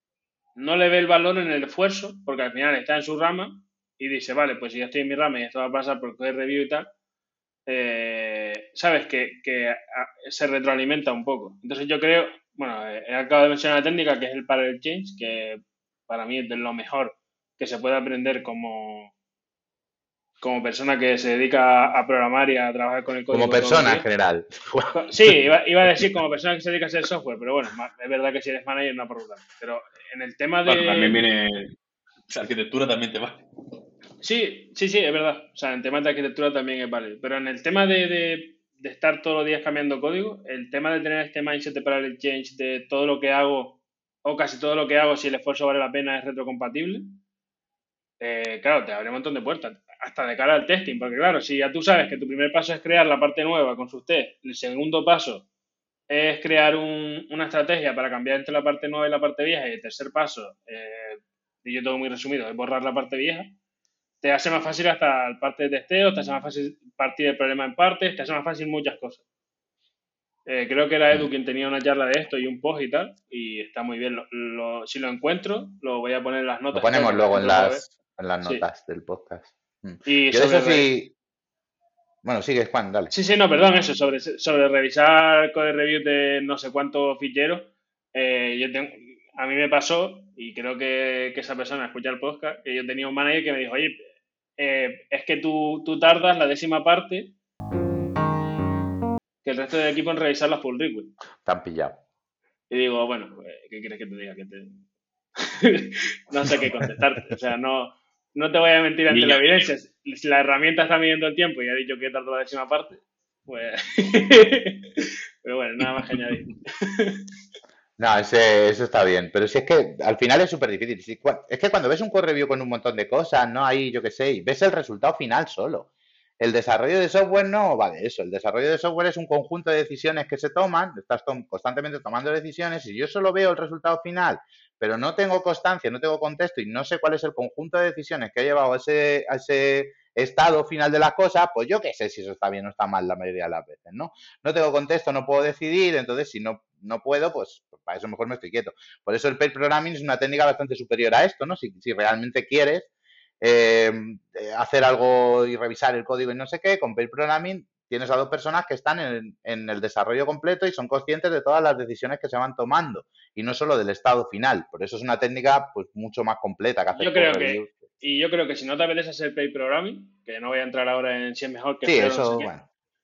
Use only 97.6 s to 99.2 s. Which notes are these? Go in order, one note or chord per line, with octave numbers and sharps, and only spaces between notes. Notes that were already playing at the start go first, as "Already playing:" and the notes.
Already playing: G#1
F#2 F3
D#3 G#3
F#2
A#3